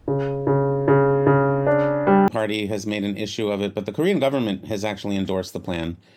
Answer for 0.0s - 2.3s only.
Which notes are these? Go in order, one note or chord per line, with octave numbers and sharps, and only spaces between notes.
C#3
C#3
C#3
C#3
D4
G3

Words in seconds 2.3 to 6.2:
party has made an issue of it, but the Korean government has actually endorsed the plan.